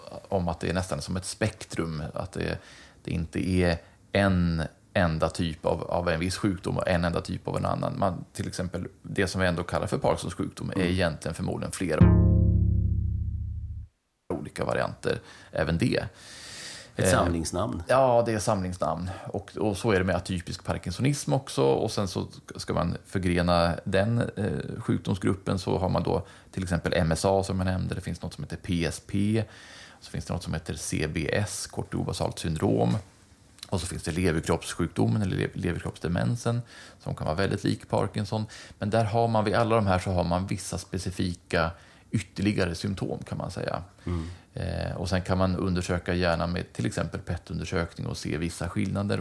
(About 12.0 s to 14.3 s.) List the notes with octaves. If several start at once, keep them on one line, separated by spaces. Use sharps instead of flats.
F1 D2 G#2 F3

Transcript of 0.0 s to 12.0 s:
om att det är nästan som ett spektrum. Att det, det inte är en enda typ av, av en viss sjukdom och en enda typ av en annan. Man, till exempel, det som vi ändå kallar för Parkinsons sjukdom är egentligen förmodligen flera